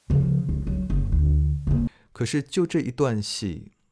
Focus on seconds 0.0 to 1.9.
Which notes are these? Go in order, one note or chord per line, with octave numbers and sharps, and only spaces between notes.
C#3 F3
C#2
F#3
F#1
D2
C#3 A#3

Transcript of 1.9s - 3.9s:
可是就这一段戏，